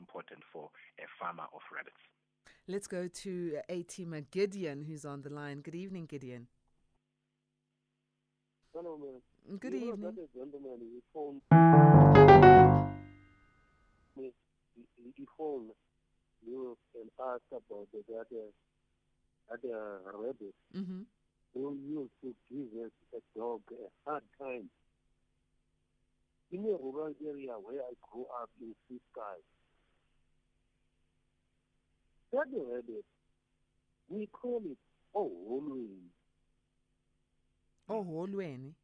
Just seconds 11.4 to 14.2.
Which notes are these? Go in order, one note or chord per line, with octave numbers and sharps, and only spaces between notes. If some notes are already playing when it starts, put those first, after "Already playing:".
E3
D3
G1
G1 G#4
G4
G1
F#4
G1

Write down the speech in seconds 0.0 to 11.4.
important for a farmer of rabbits. Let's go to A-teamer Gideon, who's on the line. Good evening, Gideon. Hello, man. Good you evening. Know that gentleman, he phoned